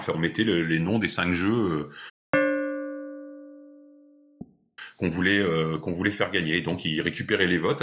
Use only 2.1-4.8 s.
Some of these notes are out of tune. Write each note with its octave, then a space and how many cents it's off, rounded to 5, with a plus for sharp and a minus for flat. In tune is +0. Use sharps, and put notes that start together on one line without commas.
D4 -10 C5 +40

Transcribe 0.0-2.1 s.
on mettait le, les noms des cinq jeux euh,